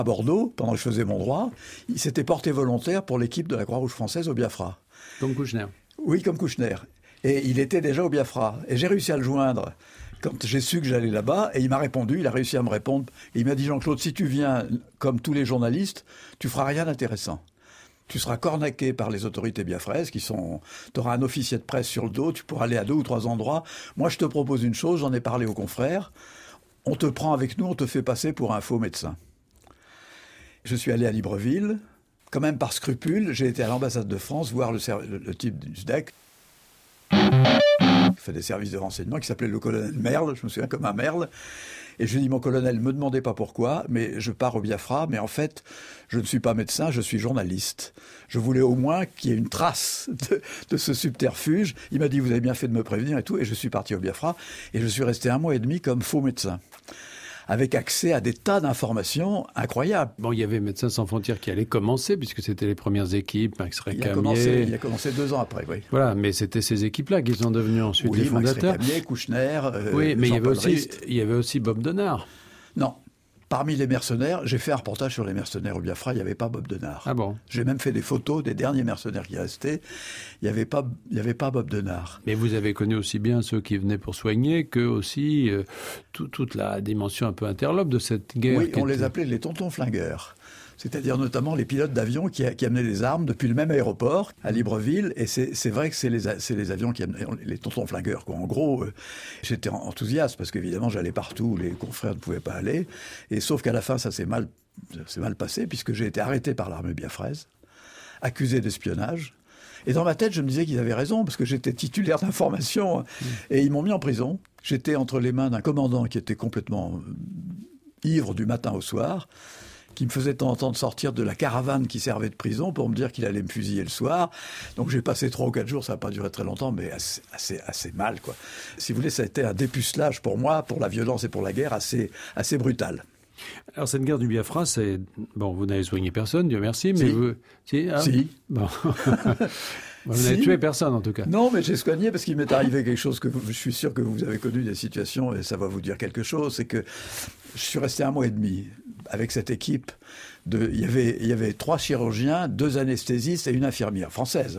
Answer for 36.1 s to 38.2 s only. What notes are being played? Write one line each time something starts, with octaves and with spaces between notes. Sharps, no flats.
G3 G#3 D#4 F#4
C3
A3 A#3 C4 C#5 D#5 F#5
D5
F#3 C4 C#4